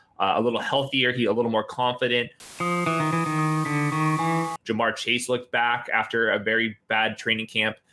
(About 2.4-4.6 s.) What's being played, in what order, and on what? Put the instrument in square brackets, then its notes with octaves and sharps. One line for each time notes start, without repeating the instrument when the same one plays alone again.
[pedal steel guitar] F3 [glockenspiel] D#6
[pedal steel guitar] E3 [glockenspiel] D#6
[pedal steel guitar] D#3
[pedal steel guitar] E3 [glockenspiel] D#6
[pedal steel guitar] D#3
[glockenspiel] D#6
[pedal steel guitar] D3 [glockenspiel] B6
[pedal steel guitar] D#3 [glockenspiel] C#6
[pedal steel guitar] E3 [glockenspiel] G#5